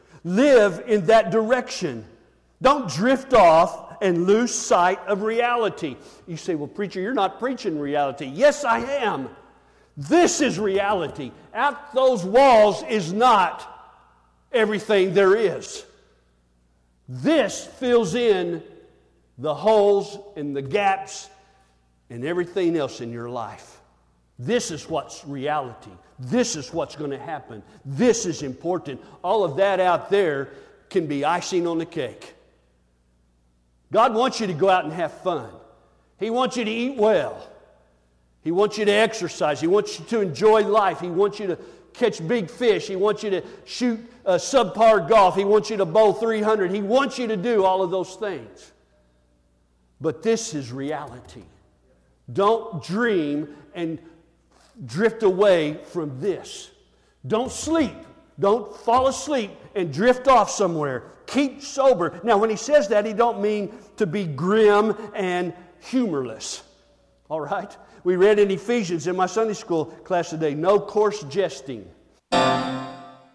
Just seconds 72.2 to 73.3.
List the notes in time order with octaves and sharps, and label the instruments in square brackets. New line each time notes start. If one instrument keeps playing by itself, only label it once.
[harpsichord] C3 F3 B3 D4 F4 [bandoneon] C4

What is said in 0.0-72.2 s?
live in that direction. Don't drift off and lose sight of reality. You say, Well, preacher, you're not preaching reality. Yes, I am. This is reality. Out those walls is not everything there is. This fills in the holes and the gaps and everything else in your life. This is what's reality. This is what's going to happen. This is important. All of that out there can be icing on the cake. God wants you to go out and have fun. He wants you to eat well. He wants you to exercise. He wants you to enjoy life. He wants you to catch big fish. He wants you to shoot a subpar golf. He wants you to bowl 300. He wants you to do all of those things. But this is reality. Don't dream and drift away from this. Don't sleep. Don't fall asleep and drift off somewhere. Keep sober. Now, when he says that, he don't mean to be grim and humorless. All right? We read in Ephesians in my Sunday school class today no coarse jesting,